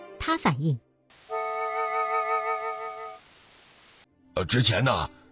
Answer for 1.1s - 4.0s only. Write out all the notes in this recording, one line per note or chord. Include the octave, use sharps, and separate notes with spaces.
A4 E5 F#5 D#6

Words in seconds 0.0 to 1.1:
他反映